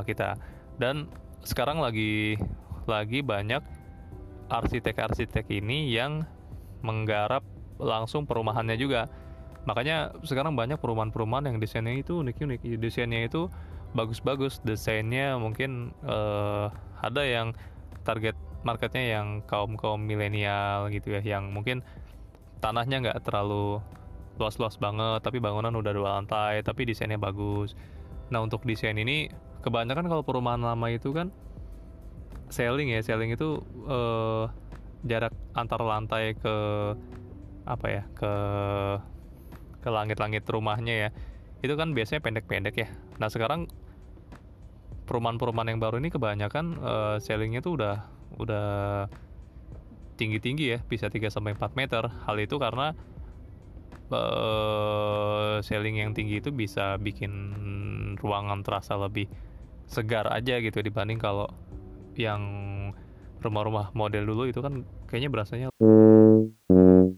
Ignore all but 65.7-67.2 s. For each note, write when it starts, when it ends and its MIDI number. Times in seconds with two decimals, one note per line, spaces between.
65.81 66.40 45
66.70 67.03 42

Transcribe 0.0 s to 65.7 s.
kita. Dan sekarang lagi lagi banyak arsitek-arsitek ini yang menggarap langsung perumahannya juga. Makanya sekarang banyak perumahan-perumahan yang desainnya itu unik-unik. Desainnya itu bagus-bagus. Desainnya mungkin uh, ada yang target marketnya yang kaum-kaum milenial gitu ya. Yang mungkin tanahnya nggak terlalu luas-luas banget, tapi bangunan udah dua lantai, tapi desainnya bagus. Nah untuk desain ini kebanyakan kalau perumahan lama itu kan selling ya, selling itu uh, jarak antar lantai ke apa ya ke ke langit-langit rumahnya ya itu kan biasanya pendek-pendek ya nah sekarang perumahan-perumahan yang baru ini kebanyakan uh, sellingnya tuh udah udah tinggi-tinggi ya bisa 3 sampai 4 meter hal itu karena uh, selling yang tinggi itu bisa bikin ruangan terasa lebih segar aja gitu dibanding kalau yang rumah-rumah model dulu itu kan kayaknya berasanya